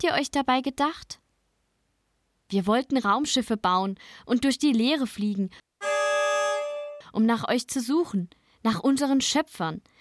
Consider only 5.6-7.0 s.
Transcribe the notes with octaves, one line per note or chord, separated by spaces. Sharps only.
G#4 D5 A5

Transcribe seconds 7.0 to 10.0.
um nach euch zu suchen, nach unseren Schöpfern,